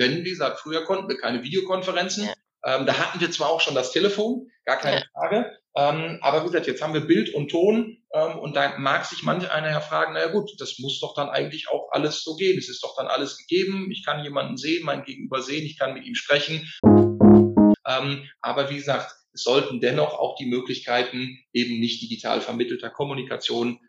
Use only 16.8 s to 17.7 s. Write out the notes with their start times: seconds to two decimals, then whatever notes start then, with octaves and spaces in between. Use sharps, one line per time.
16.84 G#2 G#3 F4
17.21 G#2 G#3 F4
17.57 G#3 D#4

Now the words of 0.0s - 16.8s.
Denn, wie gesagt, früher konnten wir keine Videokonferenzen. Ja. Ähm, da hatten wir zwar auch schon das Telefon, gar keine ja. Frage, ähm, aber wie gesagt, jetzt haben wir Bild und Ton ähm, und da mag sich manch einer ja fragen, naja gut, das muss doch dann eigentlich auch alles so gehen. Es ist doch dann alles gegeben. Ich kann jemanden sehen, mein Gegenüber sehen, ich kann mit ihm sprechen.